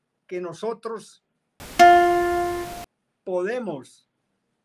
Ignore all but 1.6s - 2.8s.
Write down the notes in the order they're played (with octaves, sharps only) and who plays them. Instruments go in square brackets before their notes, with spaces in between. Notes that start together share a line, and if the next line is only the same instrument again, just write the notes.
[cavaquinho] F4